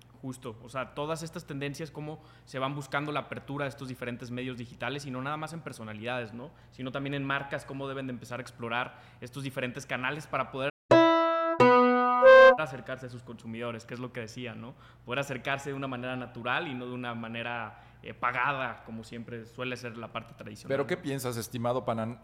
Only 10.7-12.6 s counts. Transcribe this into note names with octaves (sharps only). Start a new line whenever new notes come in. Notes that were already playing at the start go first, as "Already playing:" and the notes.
E4
B3
C5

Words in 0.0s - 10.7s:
Justo, o sea, todas estas tendencias, cómo se van buscando la apertura de estos diferentes medios digitales y no nada más en personalidades, ¿no? Sino también en marcas, cómo deben de empezar a explorar estos diferentes canales para poder